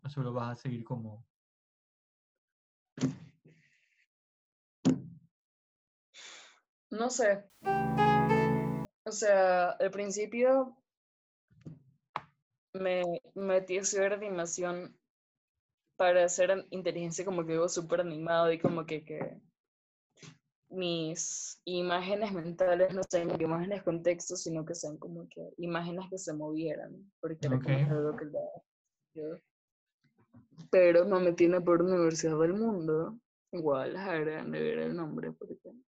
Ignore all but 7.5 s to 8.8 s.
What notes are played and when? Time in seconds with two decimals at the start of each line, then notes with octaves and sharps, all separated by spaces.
7.65 D2 C#3 E3 G4
7.98 G#4
8.30 A4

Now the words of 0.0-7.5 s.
¿O solo vas a seguir como... No sé,